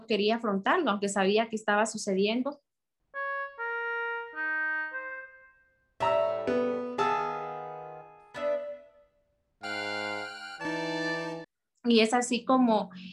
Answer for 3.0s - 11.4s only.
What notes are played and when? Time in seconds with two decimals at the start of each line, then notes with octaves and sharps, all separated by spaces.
3.15 C#5
3.59 A#4
4.35 D#4
4.93 C5
6.00 A2 G3 A3 E5 A#5 E6
6.47 B3
6.98 D#3 B3 F4 G#4 A5 E6
8.34 B3 D4 E5
9.63 G#2 F5 G5 F6 F#6
10.61 E3 D#4 D5 A5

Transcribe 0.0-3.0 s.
quería afrontarlo, aunque sabía que estaba sucediendo.